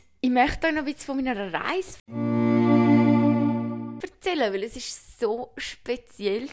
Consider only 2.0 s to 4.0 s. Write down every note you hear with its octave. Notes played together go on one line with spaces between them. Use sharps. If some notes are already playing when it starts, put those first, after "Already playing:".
A#2 D4